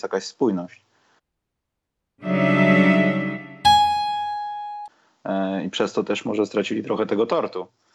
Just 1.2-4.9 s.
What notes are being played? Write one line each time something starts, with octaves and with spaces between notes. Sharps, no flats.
C#3 F#3 G3 D4 D#4 E5
G#5